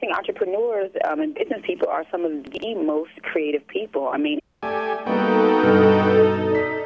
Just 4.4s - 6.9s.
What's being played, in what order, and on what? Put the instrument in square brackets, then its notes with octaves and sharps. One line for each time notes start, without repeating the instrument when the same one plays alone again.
[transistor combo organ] A3 G4 G#5 [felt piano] D5
[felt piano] G3 A#3 [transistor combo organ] B3 F#4 G5 [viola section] D#4 A4
[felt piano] G2 B2 F6
D5 B6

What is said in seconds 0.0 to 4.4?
think entrepreneurs um, and business people are some of the most creative people. I mean,